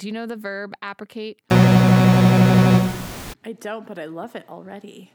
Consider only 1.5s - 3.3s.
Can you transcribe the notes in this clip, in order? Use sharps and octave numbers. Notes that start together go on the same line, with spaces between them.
B2 F#3